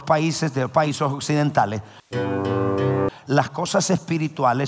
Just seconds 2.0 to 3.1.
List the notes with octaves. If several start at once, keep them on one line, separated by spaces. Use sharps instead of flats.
G2 B2
A#2
C3